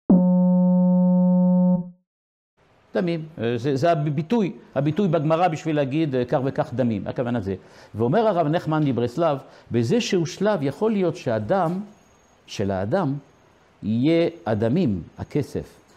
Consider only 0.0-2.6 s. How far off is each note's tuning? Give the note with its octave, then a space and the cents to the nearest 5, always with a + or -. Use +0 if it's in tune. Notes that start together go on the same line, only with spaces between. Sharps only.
F#3 -40